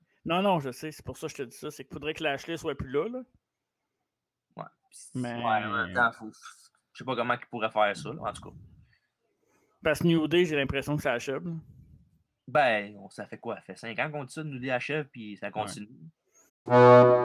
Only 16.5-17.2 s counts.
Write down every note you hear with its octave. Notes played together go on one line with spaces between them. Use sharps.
B2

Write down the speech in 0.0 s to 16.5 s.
Non, non, je sais. C'est pour ça que je te dis ça. C'est qu'il faudrait que Lashley soit plus là. là. Ouais. Mais- Ouais, en même temps, faut- je sais pas comment il pourrait faire ça, là, en tout cas. Parce que New Day, j'ai l'impression que ça achève. là. Ben, on- ça fait quoi? Ça fait 5 ans qu'on dit ça, nous dit achève, puis ça continue.